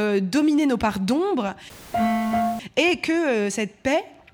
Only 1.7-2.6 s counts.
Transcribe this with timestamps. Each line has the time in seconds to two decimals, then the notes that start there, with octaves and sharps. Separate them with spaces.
1.94 A3 F5
2.33 F5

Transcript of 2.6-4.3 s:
et que cette paix,